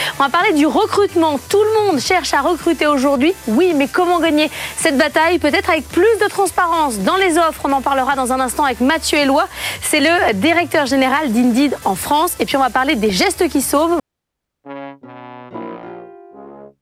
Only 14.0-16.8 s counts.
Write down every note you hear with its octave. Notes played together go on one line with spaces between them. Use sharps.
C#3
B2 C#4
A#1 F#3 A#3 E4
F4 G4
C#2 G#3